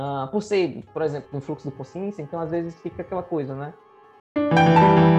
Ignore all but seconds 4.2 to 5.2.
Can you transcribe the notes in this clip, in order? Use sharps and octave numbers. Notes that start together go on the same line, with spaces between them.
D4
E3
G5
E3
A5
G3
E3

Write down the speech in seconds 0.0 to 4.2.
por ser, por exemplo, um fluxo de consciência, então às vezes fica aquela coisa, né?